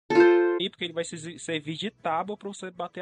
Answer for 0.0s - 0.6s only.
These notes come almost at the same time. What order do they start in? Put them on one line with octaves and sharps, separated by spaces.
A4 F4 C5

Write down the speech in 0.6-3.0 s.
aí, porque ele vai se servir de tábua pra você bater